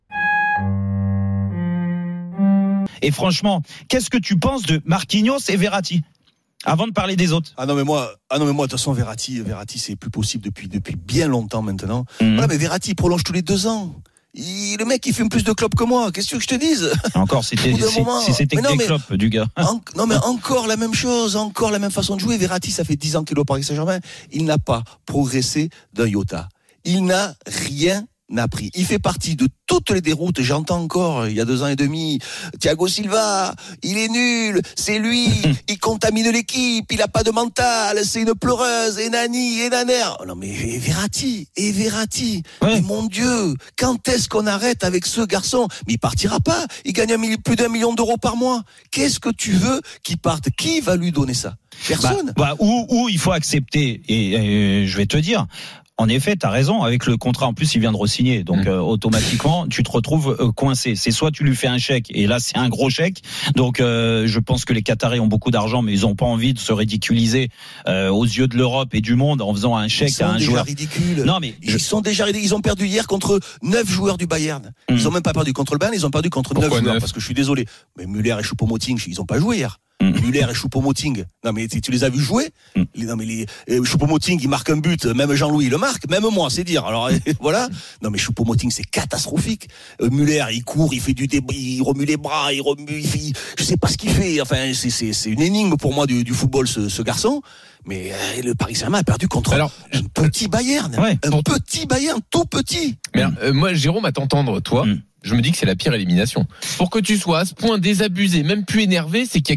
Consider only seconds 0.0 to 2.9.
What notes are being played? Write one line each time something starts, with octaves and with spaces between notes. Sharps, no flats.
G#5
G2
F3
G3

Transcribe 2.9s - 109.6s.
et franchement, qu'est-ce que tu penses de Marquinhos et Verratti? Avant de parler des autres Ah non mais moi, ah non mais moi de toute façon Verratti, Verratti c'est plus possible depuis depuis bien longtemps maintenant. Mhm. Voilà, mais Verratti il prolonge tous les deux ans. Il- le mec il fume plus de clopes que moi. Qu'est-ce que je te dise? Encore, c'était si, c'était des clopes du gars. En- non mais encore la même chose, encore la même façon de jouer. Verratti, ça fait 10 ans qu'il est au Paris Saint-Germain. Il n'a pas progressé d'un iota. Il n'a rien appris. Il fait partie de toutes les déroutes. J'entends encore, il y a deux ans et demi, Thiago Silva, il est nul, c'est lui, il contamine l'équipe, il a pas de mental, c'est une pleureuse, et nani, et naner. Oh Non mais et Verratti, et Verratti, Ouais. mais mon Dieu, quand est-ce qu'on arrête avec ce garçon? Mais il partira pas, il gagne un plus d'un million d'euros par mois. Qu'est-ce que tu veux qu'il parte? Qui va lui donner ça? Personne. Bah, bah, ou, ou il faut accepter, et, et je vais te dire, en effet, tu as raison, avec le contrat, en plus, il vient de re-signer. Donc, Mm. euh, automatiquement, tu te retrouves euh, coincé. C'est soit tu lui fais un chèque, et là, c'est un gros chèque. Donc, euh, je pense que les Qataris ont beaucoup d'argent, mais ils ont pas envie de se ridiculiser euh, aux yeux de l'Europe et du monde en faisant un Ils chèque à sont un déjà joueur. ridicules. Non, mais je- Ils sont déjà ridicules. Ils ont perdu hier contre neuf joueurs du Bayern. Ils Mm. ont même pas perdu contre le Bayern, ils ont perdu contre neuf Pourquoi joueurs. neuf Parce que je suis désolé. Mais Muller et Choupo-Moting, ils ont pas joué hier. Mm. Muller et Choupo-Moting. Non mais tu tu les as vus jouer Mm. Les- Non mais les Choupo-Moting, il marque un but. Même Jean-Louis le marque. Même moi, c'est dire. Alors voilà. Non mais Choupo-Moting, c'est catastrophique. Euh, Muller, il court, il fait du débris, il remue les bras, il remue, il fait, je sais pas ce qu'il fait. Enfin, c'est c'est c'est une énigme pour moi du, du football ce, ce garçon. Mais euh, le Paris Saint-Germain a perdu contre Alors, un petit Bayern. Ouais, un petit Bayern, tout petit. Mais alors, euh, moi, Jérôme, à t'entendre, toi, Mm. Je me dis que c'est la pire élimination. Pour que tu sois à ce point désabusé, même plus énervé, c'est qu'il y a